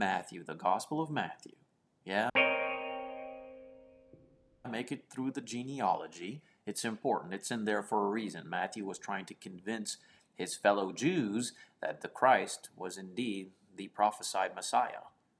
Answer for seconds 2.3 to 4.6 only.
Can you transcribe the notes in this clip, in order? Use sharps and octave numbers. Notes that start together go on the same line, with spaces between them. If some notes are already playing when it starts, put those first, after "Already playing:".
C4 A#4 C#5 D#5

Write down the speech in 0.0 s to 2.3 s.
Matthew, the Gospel of Matthew. Yeah,